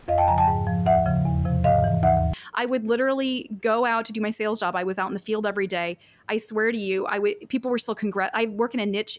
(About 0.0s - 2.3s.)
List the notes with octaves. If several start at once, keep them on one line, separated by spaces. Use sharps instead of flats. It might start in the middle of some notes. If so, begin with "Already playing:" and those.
F2 D#5 F5
G5 A5
C#3 F3 G#5 A#5
G5 A5
G#2
F3
D#2 E5 F#5
C#3 F3
E2
C3 F3
G#2 D#5 F5
E3
D#2 E5 F#5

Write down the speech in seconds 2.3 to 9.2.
I would literally go out to do my sales job. I was out in the field every day. I swear to you, I would people were still congrat I work in a niche